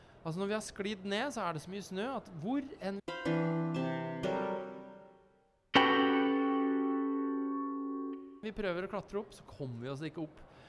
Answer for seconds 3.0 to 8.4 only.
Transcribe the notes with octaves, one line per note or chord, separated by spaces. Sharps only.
C5 F5 B5
E3 C4 D4
C3 A5
F#3 G3 A4 A#4
C#4 F#4 G4 A4 B4 G5